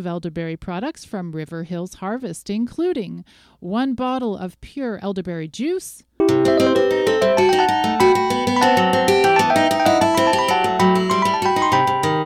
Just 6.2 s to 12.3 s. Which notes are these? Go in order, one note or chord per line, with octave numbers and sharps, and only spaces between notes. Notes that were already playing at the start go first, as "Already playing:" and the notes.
Already playing: E4 G4
C3
C4 E5
C4 D#5
C5
C4 G4 B4
D#4
C4 A4 C5
G3 C5 E5
F#4 A5
D#4 G5
F#5 A5
D#4
A3
F#4 G5 B5
F#4
B3
B3
B5
C4 F#5 A5
F#3
C4
G4
E3 G5
B3 A5
E5 G5
D#4
D#4
G5
E4 D#5 F#5
E4 A5
C4 B5
A5
G4
B5
F#3 F#5 A5
A3
F#3 G5 B5
E4
G3 C6
G3 B5
A5
F#4 G5 B5
D#4
C6
C3 G5 B5
C3
D#3